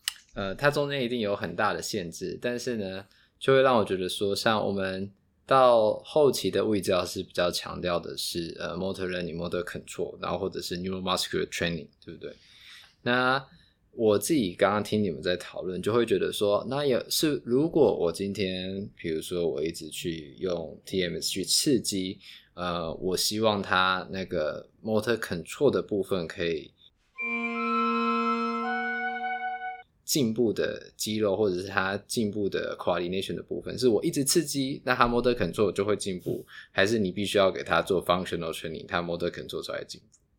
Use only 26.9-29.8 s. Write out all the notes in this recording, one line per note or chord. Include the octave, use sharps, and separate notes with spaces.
A#3 C6 D7
E6
F#5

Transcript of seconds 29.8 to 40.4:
进步的肌肉，或者是它进步的 coordination 的部分，是我一直刺激，那它 motor control 就会进步，还是你必须要给它做 functional training，它 motor control 才会进步？